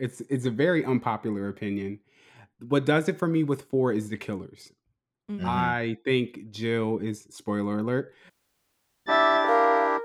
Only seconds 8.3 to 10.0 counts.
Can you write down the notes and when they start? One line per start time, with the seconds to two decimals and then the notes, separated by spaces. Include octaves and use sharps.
9.08 D4 E4 G4 E5 A6
9.48 A#4 F5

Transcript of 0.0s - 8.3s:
It's it's a very unpopular opinion. What does it for me with four is the killers. Mhm. Mhm. I think Jill is spoiler alert.